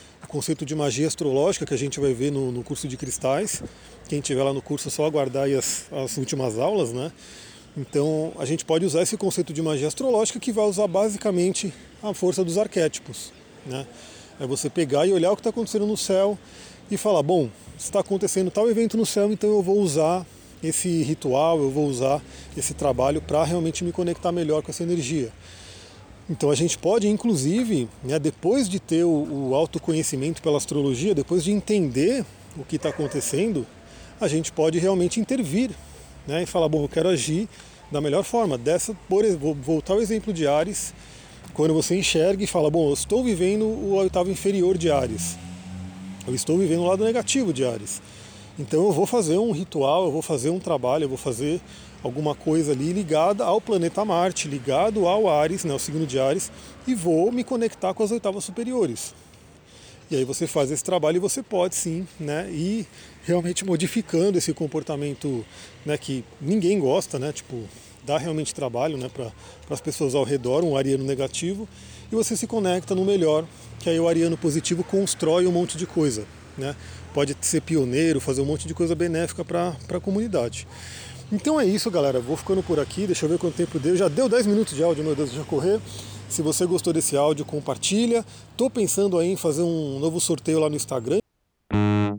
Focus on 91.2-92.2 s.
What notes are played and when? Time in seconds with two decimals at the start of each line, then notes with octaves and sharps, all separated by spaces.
91.73 G#2